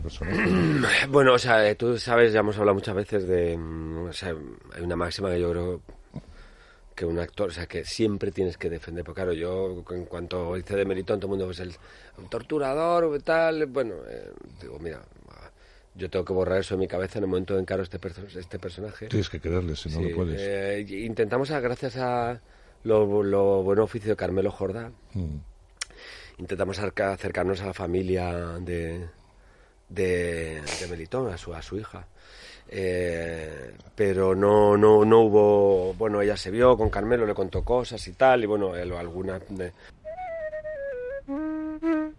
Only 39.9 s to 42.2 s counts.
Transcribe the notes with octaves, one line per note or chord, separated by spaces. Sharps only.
D#5
E5
F#5
E5
D#5
D#5
D#5
C#5
B4
C#5
C#4
D#4
E4
D#4